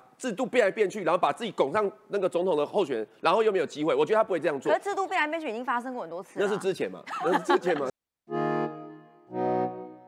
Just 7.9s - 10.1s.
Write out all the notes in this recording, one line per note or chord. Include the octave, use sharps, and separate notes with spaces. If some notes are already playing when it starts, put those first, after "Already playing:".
D#3 A#3 F4 G#4
B2 F#3 B3 D#4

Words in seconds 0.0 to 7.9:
制度变来变去，然后把自己拱上那个总统的候选人，然后又没有机会。我觉得他不会这样做。可制度变来变去已经发生过很多次。那是之前嘛？那是之前嘛？